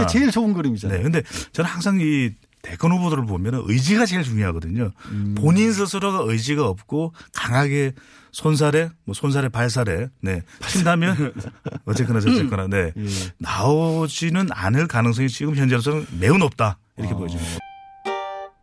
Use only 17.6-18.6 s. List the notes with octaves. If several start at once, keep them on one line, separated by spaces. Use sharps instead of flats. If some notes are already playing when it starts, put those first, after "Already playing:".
Already playing: G5
G4 A#4 D5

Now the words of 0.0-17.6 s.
그게 제일 좋은 그림이잖아요. 네, 근데 저는 항상 이 대권 후보들을 보면 의지가 제일 중요하거든요. 본인 스스로가 의지가 없고 강하게 손살에 뭐 손살에 발살에 네 친다면 어쨌거나 저쨌거나 네 나오지는 않을 가능성이 지금 현재로서는 매우 높다 이렇게 보여집니다.